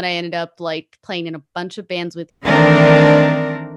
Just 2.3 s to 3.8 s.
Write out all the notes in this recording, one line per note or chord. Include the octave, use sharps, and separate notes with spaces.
D#3 E3 A3 C4 D4 A#4